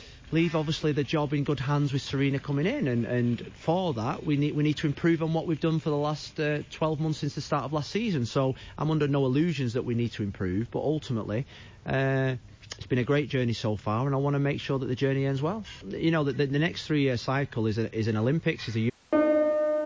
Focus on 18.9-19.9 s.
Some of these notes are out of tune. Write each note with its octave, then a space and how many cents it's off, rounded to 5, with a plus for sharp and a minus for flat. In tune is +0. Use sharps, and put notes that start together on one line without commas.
D#4 -45